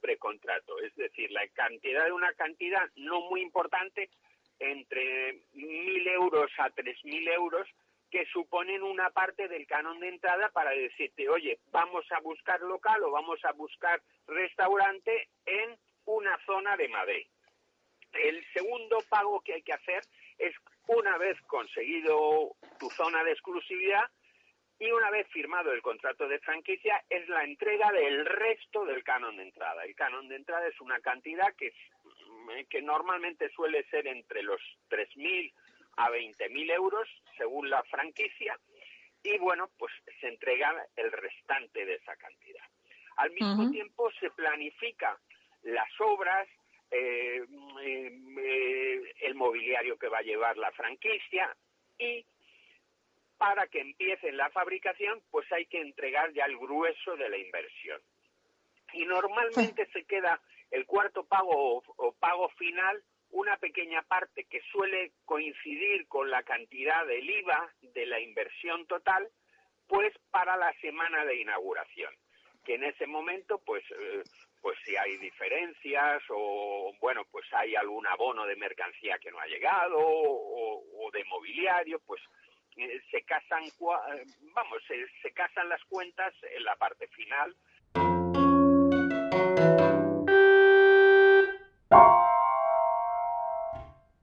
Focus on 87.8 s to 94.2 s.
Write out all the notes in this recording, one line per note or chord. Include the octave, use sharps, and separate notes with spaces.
F2
C#4
F#5
E5
F#3
E3
G2
G4
E5 F5 G5 A#5 C6 C#6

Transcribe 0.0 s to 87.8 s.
precontrato, es decir, la cantidad de una cantidad no muy importante entre mil euros a tres mil euros que suponen una parte del canon de entrada para decirte, oye, vamos a buscar local o vamos a buscar restaurante en una zona de Madrid. El segundo pago que hay que hacer es una vez conseguido tu zona de exclusividad y una vez firmado el contrato de franquicia es la entrega del resto del canon de entrada. El canon de entrada es una cantidad que, es- que normalmente suele ser entre los 3.000 a 20.000 euros según la franquicia y bueno, pues se entrega el restante de esa cantidad. Al mismo tiempo se planifica las obras, eh, eh, eh, el mobiliario que va a llevar la franquicia y para que empiece la fabricación, pues hay que entregar ya el grueso de la inversión. Y normalmente se queda el cuarto pago o, o pago final, una pequeña parte que suele coincidir con la cantidad del IVA de la inversión total, pues para la semana de inauguración. Que en ese momento, pues, eh, pues si hay diferencias o, bueno, pues hay algún abono de mercancía que no ha llegado o, o de mobiliario, pues eh, se casan, cua- vamos, se, se casan las cuentas en la parte final,